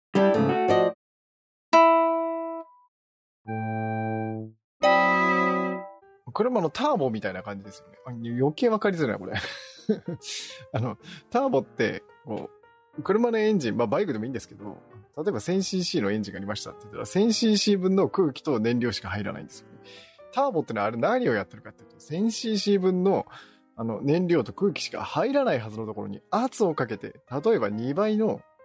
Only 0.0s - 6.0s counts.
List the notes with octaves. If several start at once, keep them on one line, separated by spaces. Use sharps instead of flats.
G3 D4 E4 G4
G#2 C#3 A3
F#4
F3 D5 D#5
E4
A2 G5
F#3 C4 E4 D5 G5 D#6